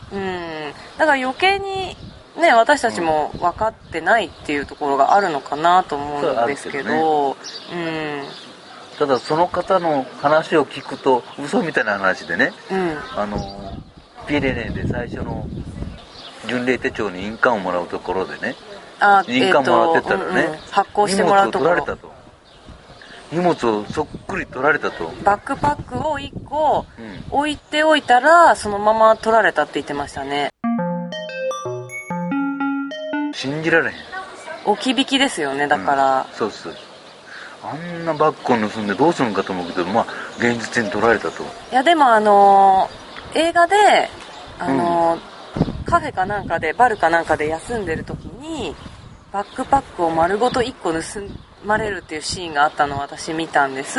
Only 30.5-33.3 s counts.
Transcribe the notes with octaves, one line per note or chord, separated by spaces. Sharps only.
A#3
F3
D#5
C5
D6
B2
C#7
F3
C#4
C#4
D#5
D4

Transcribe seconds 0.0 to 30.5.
うん。だから余計にね私たちも分かってないっていうところがあるのかなと思うんですけど。うんただその方の話を聞くと嘘みたいな話でね。うん。あのピレネで最初の巡礼手帳に印鑑をもらうところでね。あ印鑑もらってたらね、えーとうんうん。発行してもらうところ。荷物を取られたと 荷物をそっくり取られたと、バックパックを1個うん、置いておいたらそのまま取られたって言ってましたね。